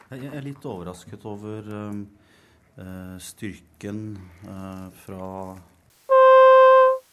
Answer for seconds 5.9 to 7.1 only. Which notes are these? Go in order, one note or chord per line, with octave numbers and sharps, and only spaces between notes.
C5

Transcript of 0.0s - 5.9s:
Jeg er litt overrasket over uh, styrken uh, fra